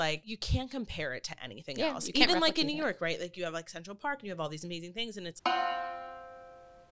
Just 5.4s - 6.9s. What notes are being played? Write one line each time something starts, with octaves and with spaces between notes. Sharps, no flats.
C4 F4 F#5